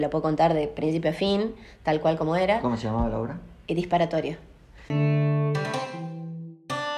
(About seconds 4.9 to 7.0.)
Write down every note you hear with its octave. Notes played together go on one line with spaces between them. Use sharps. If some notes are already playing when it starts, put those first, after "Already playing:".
Already playing: D3 A3
G3
A3
C4
E3
D4